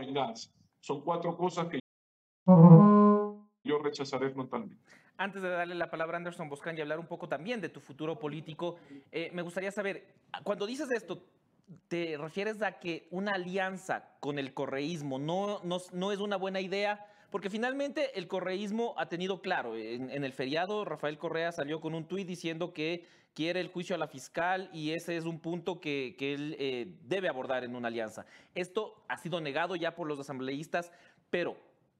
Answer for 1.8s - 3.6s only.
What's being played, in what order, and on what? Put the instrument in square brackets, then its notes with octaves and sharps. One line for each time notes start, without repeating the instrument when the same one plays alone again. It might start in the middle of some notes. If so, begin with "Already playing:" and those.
[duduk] F#3
E3
F3
E3
G#3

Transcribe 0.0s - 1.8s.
venganza. Son cuatro cosas que